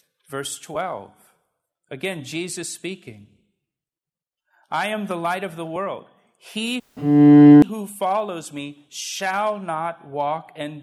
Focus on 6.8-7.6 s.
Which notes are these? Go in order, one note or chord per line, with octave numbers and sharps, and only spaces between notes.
D3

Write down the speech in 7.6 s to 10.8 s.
who follows me shall not walk in